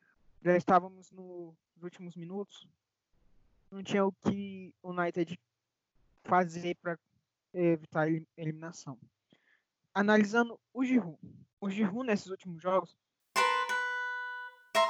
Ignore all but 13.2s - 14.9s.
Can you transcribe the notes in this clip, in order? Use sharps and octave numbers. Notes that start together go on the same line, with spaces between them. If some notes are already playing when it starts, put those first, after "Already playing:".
A#4 B4 A5 C6
B4
E5 A#5 C6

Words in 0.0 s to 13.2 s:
Já estávamos no, nos últimos minutos. Não tinha o que o United fazer para evitar a eliminação. Analisando o Giroud. O Giroud nesses últimos jogos,